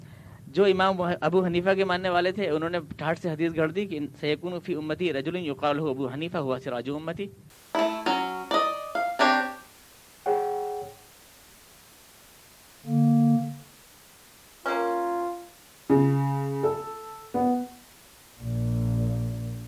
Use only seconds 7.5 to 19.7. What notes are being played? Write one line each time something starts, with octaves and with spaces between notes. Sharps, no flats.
A3 E4
F#3 C#4
D5 D#5
F5
C4 D4 G4 C#5
G#4 C#5 F#5 G5
D3 A#3
A#3 C#4 F4
C#3
A4
B3
A#1 A#2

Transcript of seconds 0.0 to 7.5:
جو امام ابو حنیفہ کے ماننے والے تھے، انہوں نے ٹھاٹ سے حدیث گھڑ دی کہ سیکون فی امتی رجل یقال ہو ابو حنیفہ، ہوا سراج امتی۔